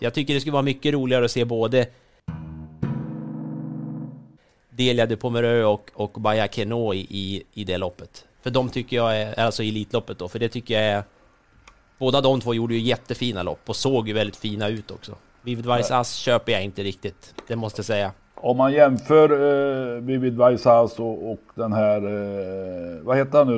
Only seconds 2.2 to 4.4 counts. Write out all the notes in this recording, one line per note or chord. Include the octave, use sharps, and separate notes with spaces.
D#2
C3 D#3 A3 B3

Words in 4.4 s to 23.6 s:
Delia de Pomerö och, och Baja Keno i, i, i det loppet. För de tycker jag är, alltså i Elitloppet då, för det tycker jag är... Båda de två gjorde ju jättefina lopp och såg ju väldigt fina ut också. Vivid Vice Ass köper jag inte riktigt, det måste jag säga. Om man jämför eh, Vivid Weisshaus och, och den här, eh, vad heter han nu